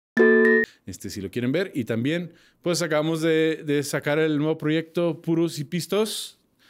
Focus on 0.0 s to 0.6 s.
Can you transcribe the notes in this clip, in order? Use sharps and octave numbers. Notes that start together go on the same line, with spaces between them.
A#3 F#4 A4 A6
A#6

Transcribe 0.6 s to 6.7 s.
este, si lo quieren ver. Y también, pues acabamos de, de sacar el nuevo proyecto Puros y Pistos